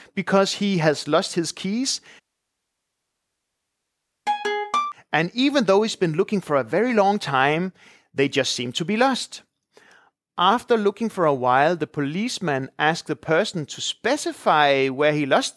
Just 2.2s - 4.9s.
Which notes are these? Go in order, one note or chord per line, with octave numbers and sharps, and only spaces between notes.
G#5
G#4
D6